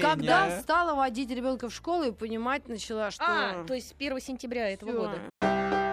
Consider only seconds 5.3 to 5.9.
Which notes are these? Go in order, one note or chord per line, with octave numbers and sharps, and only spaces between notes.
C2 G4
G4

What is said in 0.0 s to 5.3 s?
когда стала водить ребенка в школу и понимать начала, что... А, то есть 1 сентября этого всё, года.